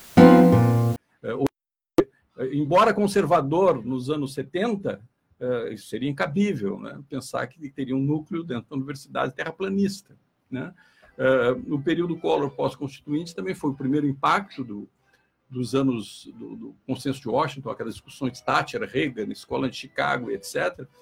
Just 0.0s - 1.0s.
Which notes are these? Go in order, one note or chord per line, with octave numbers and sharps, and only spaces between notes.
F3 B3 C4 D#4
A#2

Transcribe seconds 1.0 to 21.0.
É, embora conservador nos anos 70, é, isso seria incabível, né? pensar que teria um núcleo dentro da universidade terraplanista. Né? É, no período Collor pós-constituinte também foi o primeiro impacto do, dos anos do, do, consenso de Washington, aquelas discussões Thatcher, Reagan, escola de Chicago, etc.